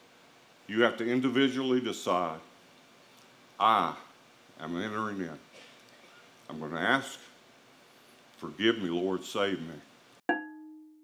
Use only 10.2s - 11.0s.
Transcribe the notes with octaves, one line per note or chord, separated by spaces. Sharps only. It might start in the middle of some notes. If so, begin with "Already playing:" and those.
D#4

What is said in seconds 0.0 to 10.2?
You have to individually decide I am entering in. I'm going to ask, forgive me, Lord, save me.